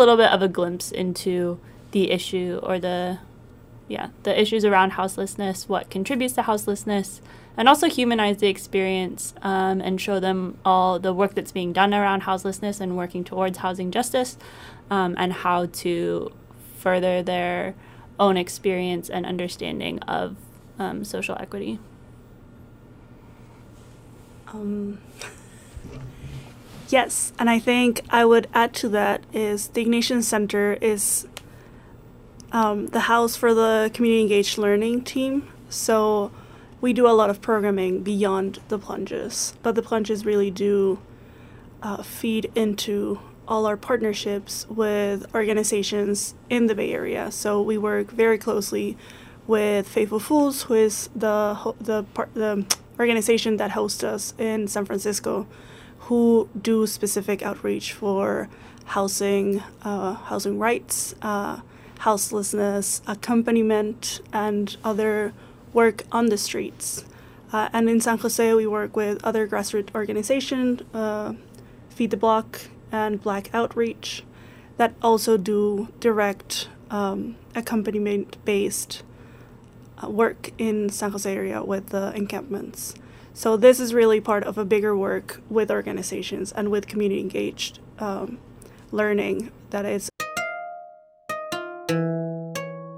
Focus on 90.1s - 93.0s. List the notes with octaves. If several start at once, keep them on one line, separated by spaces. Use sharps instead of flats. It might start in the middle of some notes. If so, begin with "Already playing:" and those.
D#5
F5
D#5
F4
E3
C#5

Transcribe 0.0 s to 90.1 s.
little bit of a glimpse into the issue or the yeah the issues around houselessness, what contributes to houselessness, and also humanize the experience um, and show them all the work that's being done around houselessness and working towards housing justice um, and how to further their own experience and understanding of um, social equity. Um, yes, and I think I would add to that is the Ignatian Center is um, the house for the community engaged learning team. So we do a lot of programming beyond the plunges, but the plunges really do uh, feed into all our partnerships with organizations in the Bay Area. So we work very closely with Faithful Fools, who is the the the organization that hosts us in San Francisco, who do specific outreach for housing, uh, housing rights, uh, houselessness, accompaniment, and other work on the streets. Uh, and in San Jose, we work with other grassroots organizations, uh, Feed the Block and Black Outreach, that also do direct um, accompaniment-based uh, work in San Jose area with the encampments. So this is really part of a bigger work with organizations and with community engaged um, learning that is